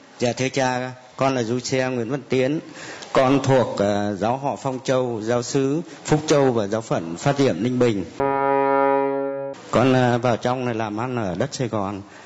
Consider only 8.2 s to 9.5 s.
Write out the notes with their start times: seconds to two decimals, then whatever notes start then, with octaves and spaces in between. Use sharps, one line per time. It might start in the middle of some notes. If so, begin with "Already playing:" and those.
Already playing: C#3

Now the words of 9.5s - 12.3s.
Con uh, vào trong này làm ăn ở đất Sài Gòn.